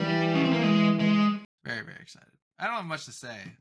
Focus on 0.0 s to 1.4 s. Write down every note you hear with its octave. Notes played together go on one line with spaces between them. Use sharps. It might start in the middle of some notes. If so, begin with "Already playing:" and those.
Already playing: E3 G3
C#4
C4
A#3
G#3
G#3